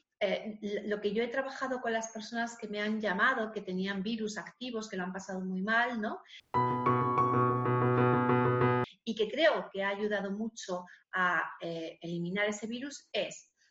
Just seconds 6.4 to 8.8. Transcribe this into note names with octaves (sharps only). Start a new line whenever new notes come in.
B2 B5
B2
B2 C#6
B2
B2 C#6
B2
B2
B2
B2
B2
B2
B2
B2
B2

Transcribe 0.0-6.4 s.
eh, lo que yo he trabajado con las personas que me han llamado, que tenían virus activos, que lo han pasado muy mal, ¿no?